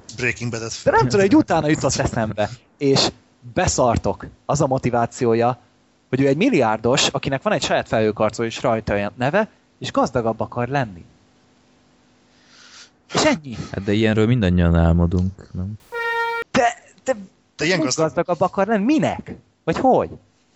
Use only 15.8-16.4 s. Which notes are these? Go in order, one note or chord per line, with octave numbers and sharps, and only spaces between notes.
A#4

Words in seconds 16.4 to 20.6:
De, de, De ilyen gazdag. gazdagabb akar lenni? Minek? Vagy hogy?